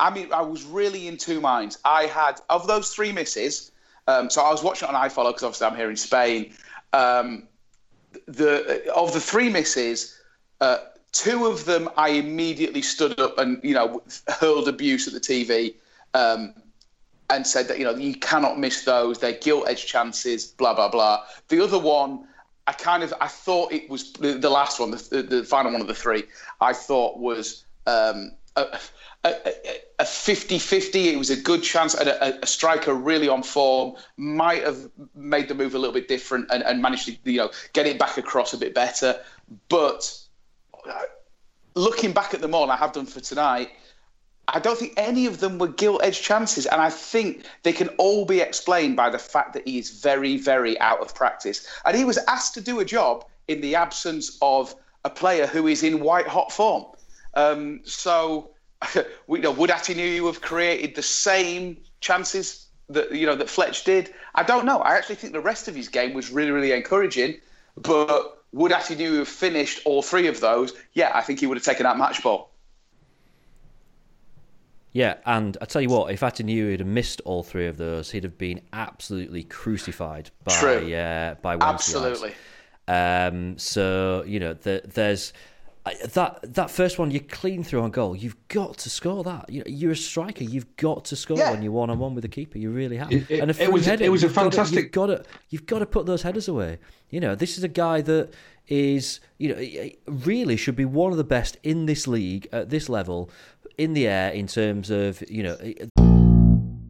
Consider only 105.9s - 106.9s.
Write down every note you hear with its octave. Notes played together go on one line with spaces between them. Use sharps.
A#1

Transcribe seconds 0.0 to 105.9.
I mean, I was really in two minds. I had of those three misses. Um, so I was watching it on iFollow because obviously I'm here in Spain. Um, the of the three misses, uh, two of them I immediately stood up and you know hurled abuse at the TV. Um, and said that you know you cannot miss those. They're gilt edge chances. Blah blah blah. The other one, I kind of I thought it was the, the last one, the, the, final one of the three. I thought was um, a, a, a 50-50. It was a good chance, and a, a, striker really on form might have made the move a little bit different and, and managed to you know get it back across a bit better. But uh, looking back at them all, I have done for tonight I don't think any of them were gilt edged chances. And I think they can all be explained by the fact that he is very, very out of practice. And he was asked to do a job in the absence of a player who is in white hot form. Um, so, you know, would Atinu have created the same chances that you know that Fletch did? I don't know. I actually think the rest of his game was really, really encouraging. But would Atinu have finished all three of those? Yeah, I think he would have taken that match ball. Yeah, and I tell you what, if Atinu had missed all three of those, he'd have been absolutely crucified by True. Uh, by Wednesday Absolutely. Um, so you know, the, there's uh, that that first one you clean through on goal. You've got to score that. You know, you're a striker. You've got to score yeah. when you're one on one with the keeper. You really have. It, it, and a it was header, it was a fantastic. Got to, you've got to you've got to put those headers away. You know, this is a guy that is you know really should be one of the best in this league at this level in the air in terms of you know eh,